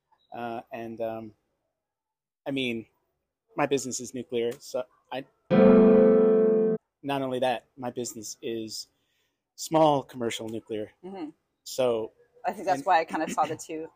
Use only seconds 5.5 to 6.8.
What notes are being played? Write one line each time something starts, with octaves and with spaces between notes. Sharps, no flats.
F3 G3 A3 B3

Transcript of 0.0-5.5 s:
uh, and um, I mean, my business is nuclear, so I.